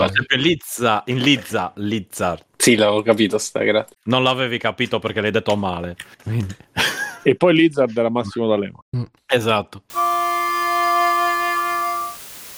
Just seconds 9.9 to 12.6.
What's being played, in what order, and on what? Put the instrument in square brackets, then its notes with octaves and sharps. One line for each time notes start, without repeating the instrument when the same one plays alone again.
[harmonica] F4 F5 D6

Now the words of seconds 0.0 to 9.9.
Ma sempre Lizza, in Lizza, Lizard. Sì, l'avevo capito, sta grazie. Non l'avevi capito perché l'hai detto male. E poi Lizard era Massimo D'Alema. Esatto.